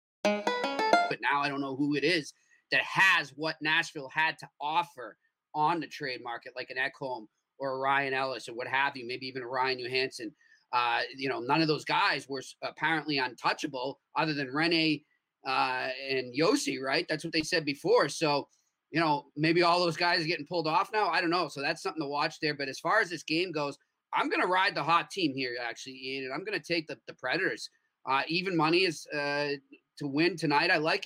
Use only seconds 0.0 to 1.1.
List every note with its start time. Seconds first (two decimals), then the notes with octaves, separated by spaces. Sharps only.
0.25 G#3
0.47 B4
0.64 C#4
0.79 A4
0.93 F5